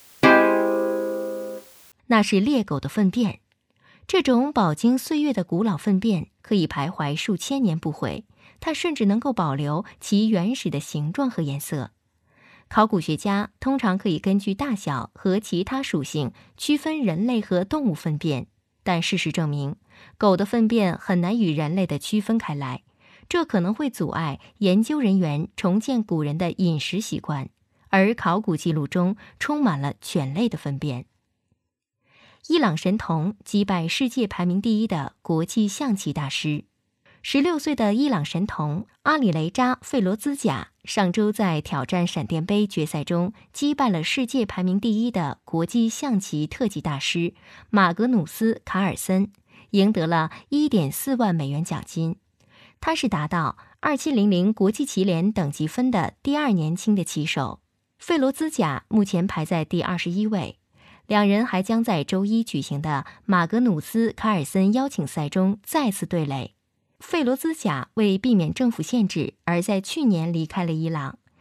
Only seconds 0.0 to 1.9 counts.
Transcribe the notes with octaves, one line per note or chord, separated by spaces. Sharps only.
G#3 C4 E4 G4 C5 G#5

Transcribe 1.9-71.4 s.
：“那是猎狗的粪便。这种饱经岁月的古老粪便可以徘徊数千年不毁，它甚至能够保留其原始的形状和颜色。考古学家通常可以根据大小和其他属性区分人类和动物粪便，但事实证明，狗的粪便很难与人类的区分开来，这可能会阻碍研究人员重建古人的饮食习惯。”而考古记录中充满了犬类的粪便。伊朗神童击败世界排名第一的国际象棋大师。十六岁的伊朗神童阿里雷扎·费罗兹贾上周在挑战闪电杯决赛中击败了世界排名第一的国际象棋特级大师马格努斯·卡尔森，赢得了一点四万美元奖金。他是达到二七零零国际棋联等级分的第二年轻的棋手。费罗兹贾目前排在第二十一位，两人还将在周一举行的马格努斯·卡尔森邀请赛中再次对垒。费罗兹贾为避免政府限制而在去年离开了伊朗，